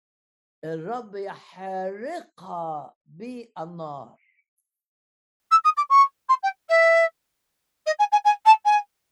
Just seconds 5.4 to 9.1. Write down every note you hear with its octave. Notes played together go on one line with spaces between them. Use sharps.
E6
D#6
D6
C#6
C6
G5
E5
D#5
G#5
G#5
G#5
A5
G#5